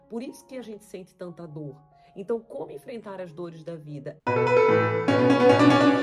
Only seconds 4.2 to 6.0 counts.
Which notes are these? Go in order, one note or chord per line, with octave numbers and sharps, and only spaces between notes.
B2 B4
A4
B4
A4
A2 E3
B2 C#4
B3
C#4
B3
B2 C#4
D4
C#4
D4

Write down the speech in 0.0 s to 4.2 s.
Por isso que a gente sente tanta dor. Então, como enfrentar as dores da vida?